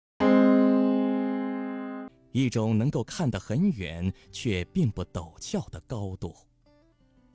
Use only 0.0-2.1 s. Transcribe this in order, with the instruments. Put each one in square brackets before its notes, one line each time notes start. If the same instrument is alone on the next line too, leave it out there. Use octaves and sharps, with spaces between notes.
[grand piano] G#3 C4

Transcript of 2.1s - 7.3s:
一种能够看得很远却并不陡峭的高度。